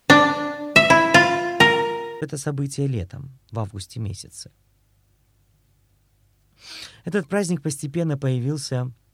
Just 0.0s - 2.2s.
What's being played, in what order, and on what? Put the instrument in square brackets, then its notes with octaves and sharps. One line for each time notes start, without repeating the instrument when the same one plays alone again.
[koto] D4
E5
E4
F4
A#4